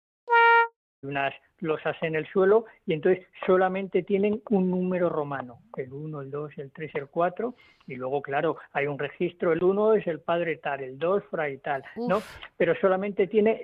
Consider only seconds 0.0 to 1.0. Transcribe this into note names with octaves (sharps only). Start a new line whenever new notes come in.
A#4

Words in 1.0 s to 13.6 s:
unas losas en el suelo y entonces solamente tienen un número romano, el 1, el 2, el 3, el 4 y luego claro, hay un registro, el 1 es el padre tal, el 2 fray tal, ¿no? Pero solamente tiene